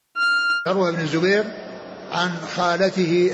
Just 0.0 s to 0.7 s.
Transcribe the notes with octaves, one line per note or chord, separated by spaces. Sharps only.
F6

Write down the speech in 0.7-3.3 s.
عروة بن الزبير عن خالته